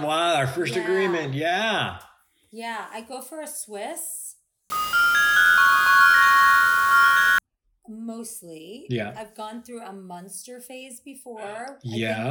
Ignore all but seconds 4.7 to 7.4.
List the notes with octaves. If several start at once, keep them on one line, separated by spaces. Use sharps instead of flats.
D#6
F6
G#6
F#6
C#6
D#6
C#6
F6
A#6
G#6
F6
F#6
G#6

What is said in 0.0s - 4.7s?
Wow, our first Yeah. agreement. Yeah, Yeah, I go for a Swiss